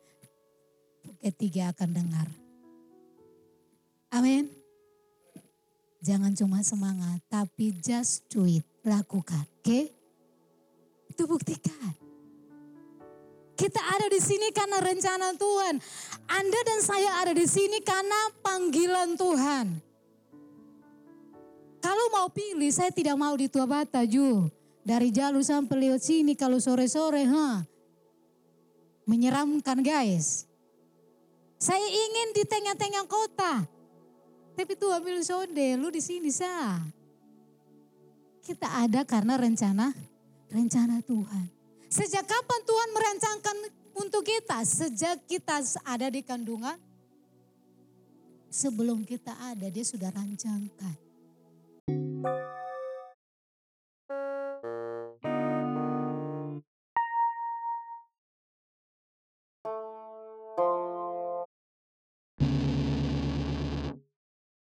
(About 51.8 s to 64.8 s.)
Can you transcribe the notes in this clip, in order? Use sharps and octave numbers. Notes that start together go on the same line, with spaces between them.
D3 C4 F#4
C5 F#5 D6 D#6 A6
C#4
A#2
D3 B3 D#4 F4
D#3
A#5
A3
F3 C6
D2 C#3 B3 C#4